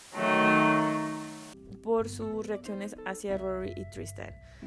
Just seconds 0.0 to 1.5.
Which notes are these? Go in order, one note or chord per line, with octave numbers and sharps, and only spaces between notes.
D#3 F#3 A3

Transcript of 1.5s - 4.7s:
por sus reacciones hacia Rory y Tristan.